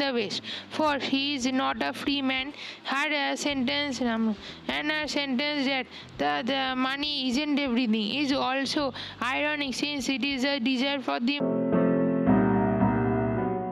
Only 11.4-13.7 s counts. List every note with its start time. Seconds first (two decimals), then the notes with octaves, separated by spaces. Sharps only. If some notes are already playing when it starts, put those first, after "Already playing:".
Already playing: C3 F3 A3 C#4
11.72 C3 F3 A3 C#4
12.27 C2 A#2 G3 B3 D#4
12.80 C2 A#2 G3 B3 D#4
13.34 B2 F#3 B3